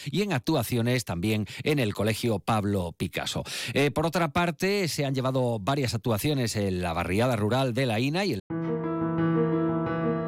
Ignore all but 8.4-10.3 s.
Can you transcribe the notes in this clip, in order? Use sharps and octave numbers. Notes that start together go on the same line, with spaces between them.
E3
A#3
E4
E3
E3
A#3
E4
E3
E3
A#3